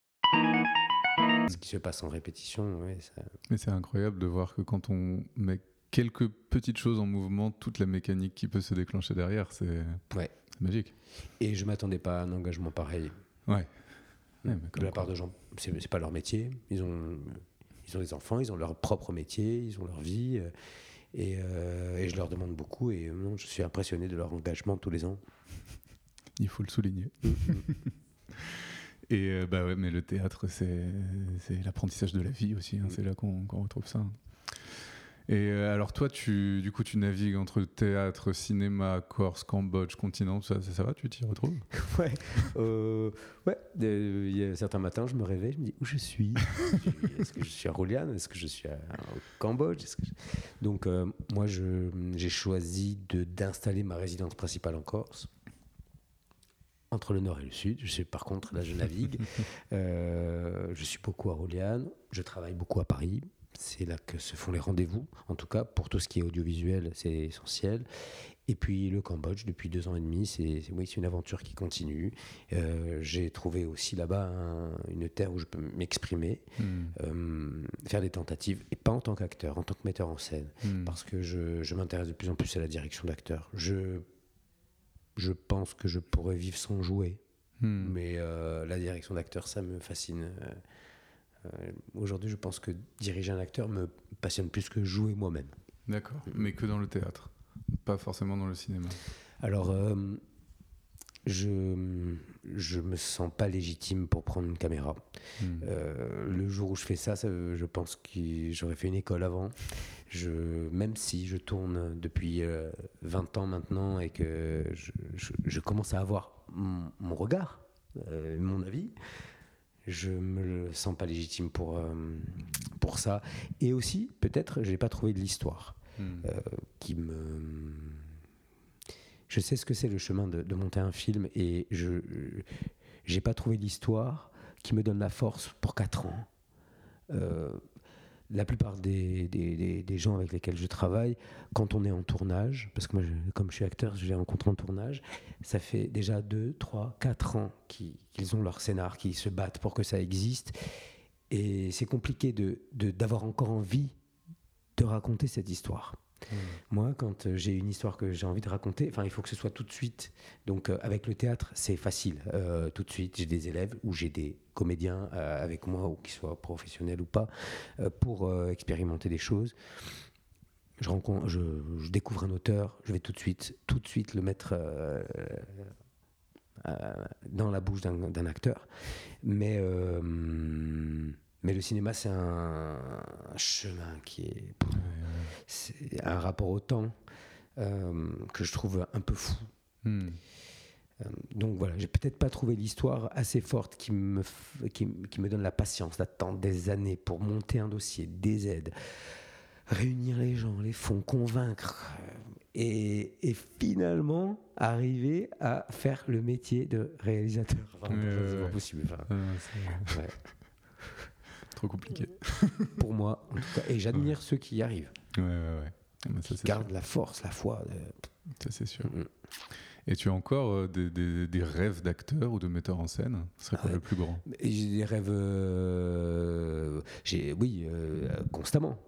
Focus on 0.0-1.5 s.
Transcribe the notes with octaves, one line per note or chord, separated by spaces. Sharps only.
B5
E3 A#3 D#4 A#5
G#5
F#5
G#5
A#5
B5
F#5
E3 A#3 D#4 B5
A#5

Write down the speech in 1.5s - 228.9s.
Ce qui se passe en répétition, ouais, ça- Mais c'est incroyable de voir que quand on met quelques petites choses en mouvement, toute la mécanique qui peut se déclencher derrière, c'est magique. Et je m'attendais pas à un engagement pareil. Ouais. De la part de gens. C'est pas leur métier. Ils ont, ils ont des enfants, ils ont leur propre métier, ils ont leur vie. euh, Et, euh, et je leur demande beaucoup. Et euh, non, je suis impressionné de leur engagement tous les ans. Il faut le souligner. Et euh, bah ouais, mais le théâtre, c'est c'est l'apprentissage de la vie aussi. hein, Mm. C'est là qu'on qu'on retrouve ça. Et euh, alors toi, tu, du coup, tu navigues entre théâtre, cinéma, Corse, Cambodge, continent, ça, ça, ça va Tu t'y retrouves? Ouais. euh, ouais. Euh, Il y a certains matins, je me réveille, je me dis où je suis? Est-ce que je suis à Roliane Est-ce que je suis à, au Cambodge? Est-ce que je- Donc, euh, moi, j'ai choisi de- d'installer ma résidence principale en Corse. Entre le nord et le sud. Je sais, par contre, là, je navigue. Je suis beaucoup à Roliane. Je travaille beaucoup à Paris. C'est là que se font les rendez-vous. En tout cas, pour tout ce qui est audiovisuel, c'est essentiel. Et puis le Cambodge, depuis deux ans et demi, c'est oui, c'est une aventure qui continue. Euh, J'ai trouvé aussi là-bas un- une terre où je peux m'exprimer, Hmm. euh, faire des tentatives, et pas en tant qu'acteur, en tant que metteur en scène, Hmm. parce que je, je m'intéresse de plus en plus à la direction d'acteur. Je, je pense que je pourrais vivre sans jouer, Hmm. mais euh, la direction d'acteur, ça me fascine. Euh, Aujourd'hui, je pense que diriger un acteur me passionne plus que jouer moi-même. D'accord. Mais que dans le théâtre, pas forcément dans le cinéma. Alors, euh, je je me sens pas légitime pour prendre une caméra. Hmm. Euh, le jour où je fais ça, ça, je pense que j'aurais fait une école avant. Je, même si je tourne depuis euh, 20 ans maintenant et que je, je- je commence à avoir mon, mon regard, mon avis, je me sens pas légitime pour, euh, pour ça. Et aussi, peut-être, j'ai pas trouvé de l'histoire Hmm. euh, qui me. Je sais ce que c'est le chemin de, de monter un film et je j'ai pas trouvé l'histoire qui me donne la force pour 4 ans. Euh, la plupart des, des, gens avec lesquels je travaille, quand on est en tournage, parce que moi, comme je suis acteur, je les rencontre en tournage, ça fait déjà 2, 3, 4 ans qu'ils ont leur scénar, qu'ils se battent pour que ça existe. Et c'est compliqué de- de- d'avoir encore envie de raconter cette histoire. Moi, quand euh, j'ai une histoire que j'ai envie de raconter, enfin, il faut que ce soit tout de suite. Donc, euh, avec le théâtre, c'est facile. Euh, tout de suite, j'ai des élèves ou j'ai des comédiens avec moi, ou qu'ils soient professionnels ou pas, pour expérimenter des choses. je, rencontre, je, découvre un auteur, je vais tout de suite, tout de suite le mettre dans la bouche d'un acteur. Mais, mais le cinéma, c'est un, chemin qui est, c'est un rapport au temps que je trouve un peu fou. Hmm. Euh, donc voilà, j'ai peut-être pas trouvé l'histoire assez forte qui me, qui, me donne la patience d'attendre des années pour monter un dossier, des aides, réunir les gens, les fonds, convaincre euh, et, finalement arriver à faire le métier de réalisateur. c'est pas possible. Trop compliqué. pour moi, en tout cas. Et j'admire ceux qui y arrivent. Ouais, ouais, ouais. Ah, qui gardent la force, la foi. Ça, c'est sûr. Et tu as encore euh, des, rêves d'acteur ou de metteur en scène? Ce serait quoi le plus grand? J'ai des rêves, euh, j'ai, oui, euh, constamment.